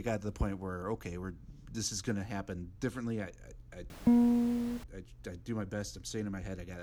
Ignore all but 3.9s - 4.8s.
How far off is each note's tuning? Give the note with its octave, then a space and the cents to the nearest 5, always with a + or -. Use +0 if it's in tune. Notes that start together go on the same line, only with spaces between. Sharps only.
A#3 +45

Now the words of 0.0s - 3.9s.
it got to the point where okay, we're this is going to happen differently. I I,